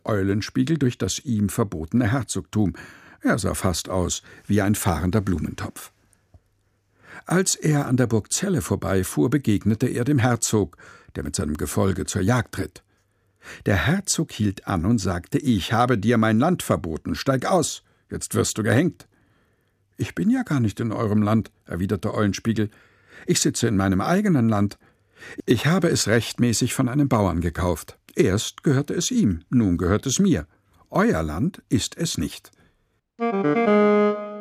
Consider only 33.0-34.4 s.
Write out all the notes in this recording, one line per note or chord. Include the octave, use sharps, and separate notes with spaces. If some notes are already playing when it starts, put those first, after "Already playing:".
A#3
G3
D3
A#3
G#3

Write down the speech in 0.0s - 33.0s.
Eulenspiegel durch das ihm verbotene Herzogtum. Er sah fast aus wie ein fahrender Blumentopf. Als er an der Burg Celle vorbeifuhr, begegnete er dem Herzog, der mit seinem Gefolge zur Jagd ritt. Der Herzog hielt an und sagte, ich habe dir mein Land verboten, steig aus, jetzt wirst du gehängt. Ich bin ja gar nicht in eurem Land, erwiderte Eulenspiegel. Ich sitze in meinem eigenen Land. Ich habe es rechtmäßig von einem Bauern gekauft. Erst gehörte es ihm, nun gehört es mir. Euer Land ist es nicht.